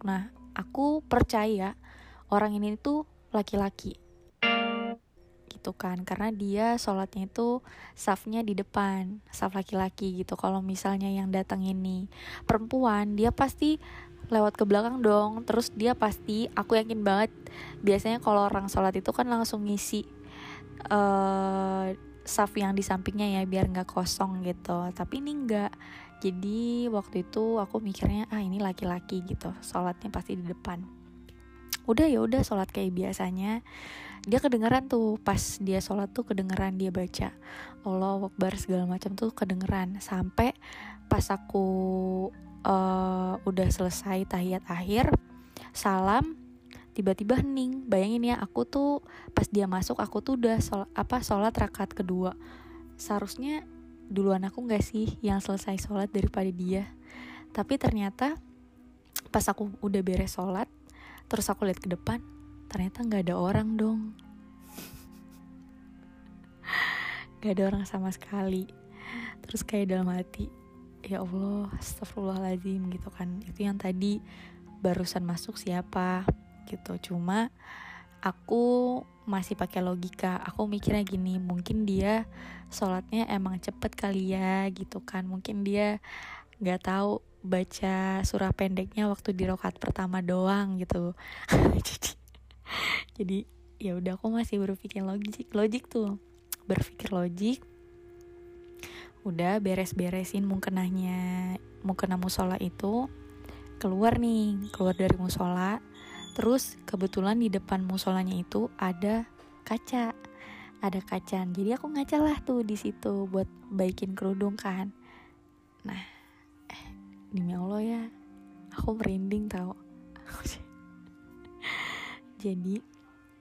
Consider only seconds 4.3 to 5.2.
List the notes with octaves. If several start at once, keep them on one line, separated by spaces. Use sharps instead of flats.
G#3 A#3 D5 F5